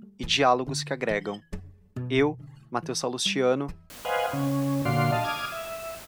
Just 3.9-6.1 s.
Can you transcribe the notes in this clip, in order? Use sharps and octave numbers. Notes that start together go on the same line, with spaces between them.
B4 C5 D#5 F5 F#5 G#5
C#3 C#4
A#2 D3 F#4 D5 F5 C6
D#5 F5 A5
D6 D#6 F6 G#6
E5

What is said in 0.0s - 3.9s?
e diálogos que agregam. Eu, Matheus Salustiano,